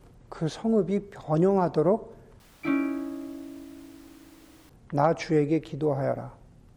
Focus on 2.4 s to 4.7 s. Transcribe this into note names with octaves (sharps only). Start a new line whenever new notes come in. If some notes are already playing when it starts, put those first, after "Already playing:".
C#4 D#4 E4 D7